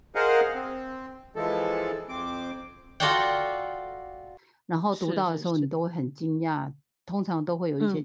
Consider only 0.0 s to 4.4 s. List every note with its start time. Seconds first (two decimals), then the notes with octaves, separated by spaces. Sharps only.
0.15 G#4 A#4 C5 D#5 F5 F#5
0.54 C4
1.36 E3 F3 G#3 A4
2.09 F2 C4 D6
3.00 F4 F#4 A4 D5 F#5 G5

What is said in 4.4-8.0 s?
然后读到的时候，你，都会很惊讶，通常都会有一些嗯。